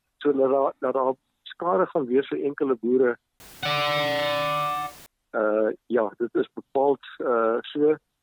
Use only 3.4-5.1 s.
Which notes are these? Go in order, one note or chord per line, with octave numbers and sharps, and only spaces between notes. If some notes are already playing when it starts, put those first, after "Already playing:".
D5 F#5